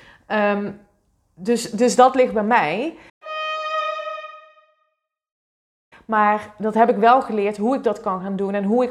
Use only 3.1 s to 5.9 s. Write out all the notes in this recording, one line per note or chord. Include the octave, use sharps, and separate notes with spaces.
D#5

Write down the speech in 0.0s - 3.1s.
Um, dus, dus dat ligt bij mij.